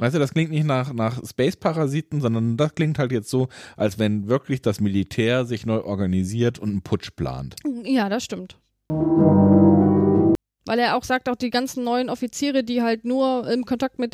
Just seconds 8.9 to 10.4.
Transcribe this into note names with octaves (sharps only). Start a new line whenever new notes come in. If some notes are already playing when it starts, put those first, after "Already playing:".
Already playing: D#2 D#3
E4
G1 G2 D#3
D#4
D4
E4
F4
F#4
G4
A2 E3